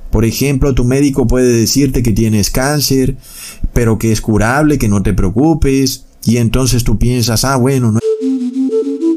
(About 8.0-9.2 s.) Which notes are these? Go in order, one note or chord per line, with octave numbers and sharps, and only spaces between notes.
A4
C4
B3
C4
A4
C#4
E4